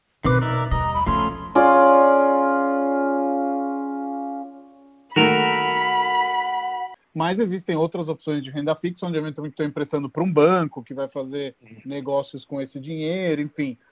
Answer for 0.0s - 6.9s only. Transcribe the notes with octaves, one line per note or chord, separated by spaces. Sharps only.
B2 D#3 E3 C4 B4 D6
D#4 A#4 D5 E5
D#2 G3 D#5 A#5
B5
C#3 F3 A3 B3 C#4 C6
C#4 F4 G#4 D5
D#3 A3 A#3 F#4 A#4 F#5 B5